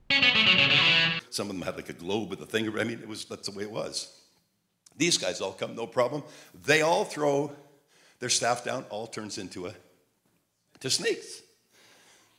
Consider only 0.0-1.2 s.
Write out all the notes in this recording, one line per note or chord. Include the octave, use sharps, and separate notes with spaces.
C#4
B3
A3
F#3
C#3
D3
F#3
E3